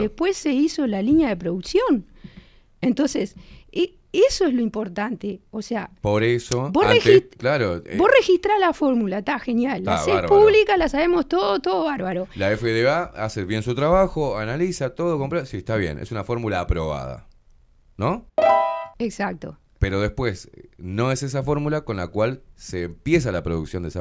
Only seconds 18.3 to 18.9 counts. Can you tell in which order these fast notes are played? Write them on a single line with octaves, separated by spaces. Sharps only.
D#5 E5 G5 B5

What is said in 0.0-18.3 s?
después se hizo la línea de producción. Entonces, eso es lo importante. O sea, Por eso, Vos antes, regist- claro, eh, Vos registrás la fórmula, está genial. La haces bárbaro. pública, la sabemos todo, todo bárbaro. la FDA hace bien su trabajo, analiza todo, compra, sí, está bien, es una fórmula aprobada, ¿no?